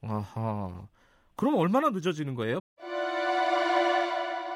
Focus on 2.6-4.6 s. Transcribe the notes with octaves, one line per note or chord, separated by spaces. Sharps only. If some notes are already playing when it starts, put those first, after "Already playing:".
E4 F4 D5 F#5 B5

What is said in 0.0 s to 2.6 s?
아하. 그럼 얼마나 늦어지는 거예요?